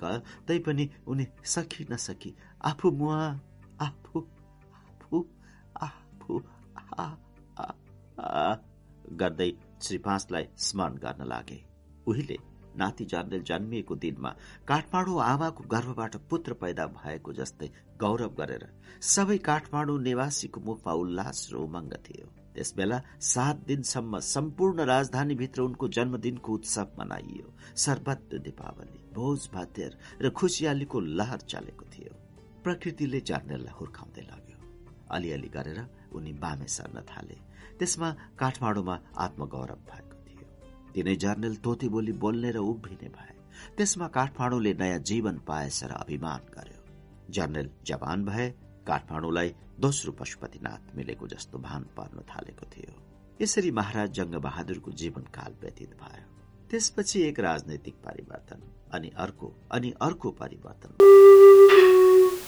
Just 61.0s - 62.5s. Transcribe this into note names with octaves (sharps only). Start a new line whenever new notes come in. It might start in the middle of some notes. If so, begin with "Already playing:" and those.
Already playing: G4
G4
F#4